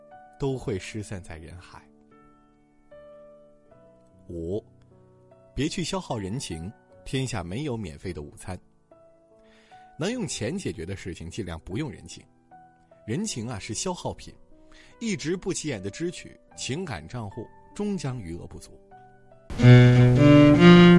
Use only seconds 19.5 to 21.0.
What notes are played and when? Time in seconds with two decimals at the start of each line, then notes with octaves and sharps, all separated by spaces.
19.61 B2
20.17 D3
20.58 F3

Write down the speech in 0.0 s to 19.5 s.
都会失散在人海。五，别去消耗人情，天下没有免费的午餐。能用钱解决的事情，尽量不用人情。人情啊是消耗品，一直不起眼的支取，情感账户终将余额不足。